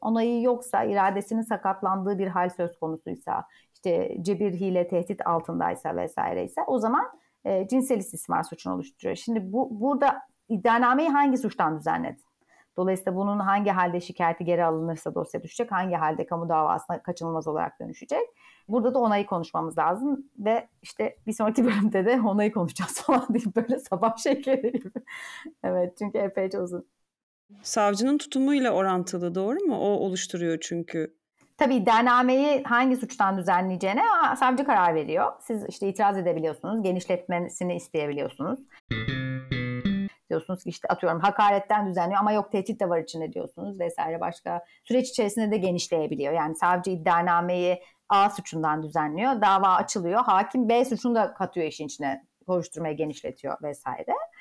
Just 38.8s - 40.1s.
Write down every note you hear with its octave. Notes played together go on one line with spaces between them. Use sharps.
A2
C3
B2
G3